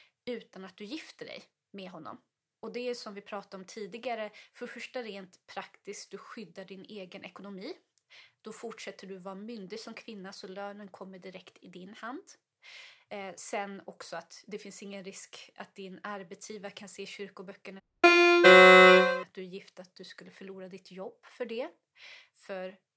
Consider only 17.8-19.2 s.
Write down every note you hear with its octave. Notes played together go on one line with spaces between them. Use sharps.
F4
F#3 C5